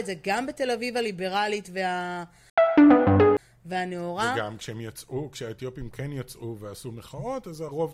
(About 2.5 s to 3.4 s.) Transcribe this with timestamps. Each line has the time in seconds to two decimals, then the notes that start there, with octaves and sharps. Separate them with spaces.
2.58 E5
2.77 D4
2.90 B3
3.07 G2
3.20 G#4